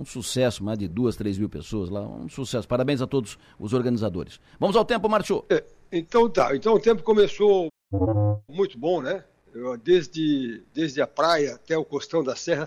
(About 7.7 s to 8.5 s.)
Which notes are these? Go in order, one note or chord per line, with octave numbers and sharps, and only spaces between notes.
G2
F#2
A2
G#2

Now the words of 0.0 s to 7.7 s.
sucesso, mais de duas, três mil pessoas lá, um sucesso. Parabéns a todos os organizadores. Vamos ao tempo, Marchou. É, então tá, então o tempo começou